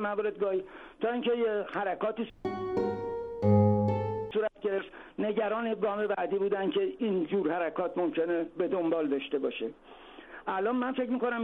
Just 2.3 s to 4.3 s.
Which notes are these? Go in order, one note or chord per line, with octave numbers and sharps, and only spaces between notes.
F#4
A#4
G#2
A4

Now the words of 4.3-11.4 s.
صورت گرفت. نگران گام بعدی بودن که این جور حرکات ممکنه به دنبال داشته باشه. الان من فکر می‌کنم